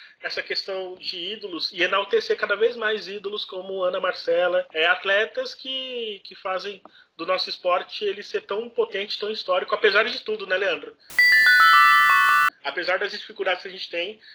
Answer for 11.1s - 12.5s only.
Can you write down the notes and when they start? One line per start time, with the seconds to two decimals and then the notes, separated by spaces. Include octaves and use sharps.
11.19 B6
11.32 A6
11.46 F#6
11.60 E6
11.73 D6
11.92 D6
12.10 C#6
12.29 D6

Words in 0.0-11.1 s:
essa questão de ídolos e enaltecer cada vez mais ídolos como Ana Marcela, é, atletas que, que fazem do nosso esporte ele ser tão potente, tão histórico, apesar de tudo, né, Leandro?